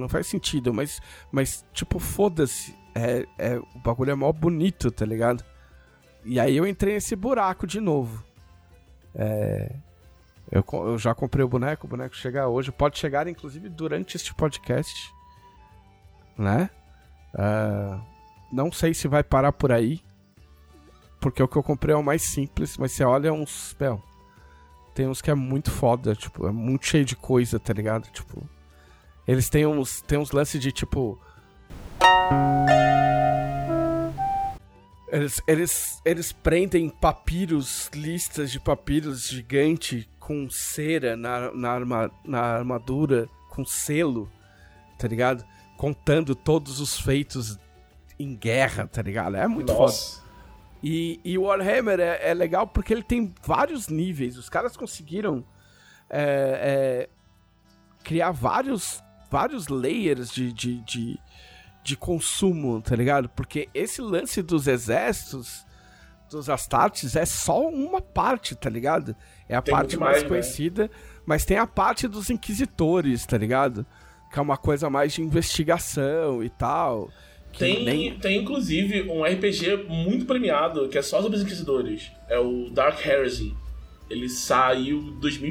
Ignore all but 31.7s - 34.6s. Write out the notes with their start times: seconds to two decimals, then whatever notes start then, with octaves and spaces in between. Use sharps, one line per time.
32.01 F#3 F#5 A#5
32.31 C#3
32.68 D#5 F5 A6
33.68 E4
34.18 G5